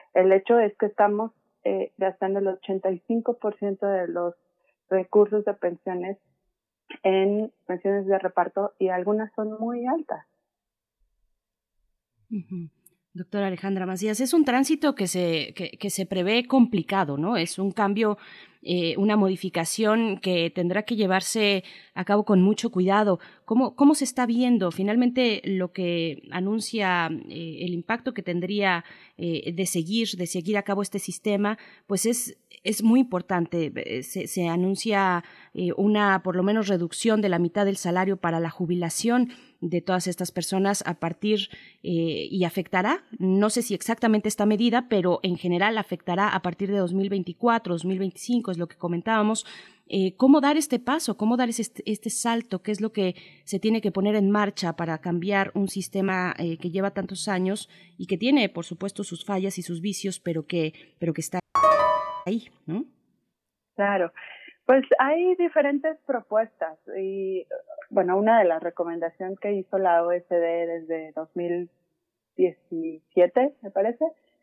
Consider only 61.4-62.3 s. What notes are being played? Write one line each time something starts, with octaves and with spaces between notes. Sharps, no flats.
C#6
D#5
D5
B5